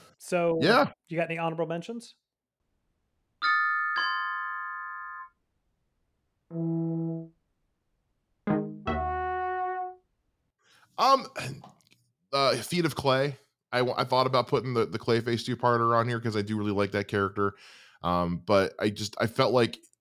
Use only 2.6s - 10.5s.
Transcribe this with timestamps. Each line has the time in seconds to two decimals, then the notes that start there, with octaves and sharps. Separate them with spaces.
3.42 D#6 F6 A6 C#7
3.96 C6 G#6
6.53 E3
8.47 D#3 G#3
8.87 D#2 F#4 E5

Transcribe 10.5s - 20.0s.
Um, uh, Feet of Clay. I, I thought about putting the the Clayface two parter on here because I do really like that character. Um, but I just I felt like